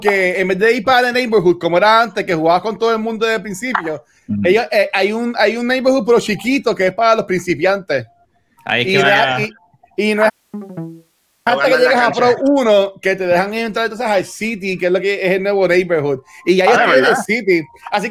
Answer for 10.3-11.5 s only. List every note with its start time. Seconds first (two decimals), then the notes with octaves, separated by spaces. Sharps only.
10.54 G#3
10.61 G3
10.69 F#3
10.77 E3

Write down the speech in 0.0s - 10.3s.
que en vez de ir para el neighborhood, como era antes, que jugabas con todo el mundo desde el principio, ellos, eh, hay, un, hay un neighborhood pero chiquito que es para los principiantes. Ahí y, que y, no es